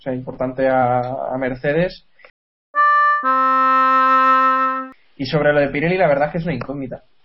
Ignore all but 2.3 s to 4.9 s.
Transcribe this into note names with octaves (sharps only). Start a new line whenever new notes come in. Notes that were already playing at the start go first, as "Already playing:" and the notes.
D5
C4